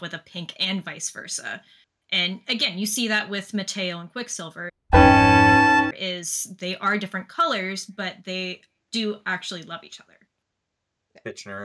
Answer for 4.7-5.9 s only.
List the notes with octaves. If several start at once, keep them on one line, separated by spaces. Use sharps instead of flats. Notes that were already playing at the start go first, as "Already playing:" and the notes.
F2 G#2 C#4 D#4 B4 G5 A5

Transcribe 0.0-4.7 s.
with a pink and vice versa. And again, you see that with Matteo and Quicksilver